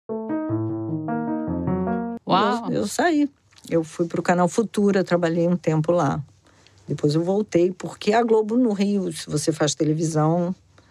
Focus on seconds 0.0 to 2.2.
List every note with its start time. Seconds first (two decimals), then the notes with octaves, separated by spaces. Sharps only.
0.09 A3
0.29 D#4
0.49 A2
0.69 A2
0.88 D#3
1.08 A#3
1.27 D#4
1.47 F2
1.67 F#3
1.87 A#3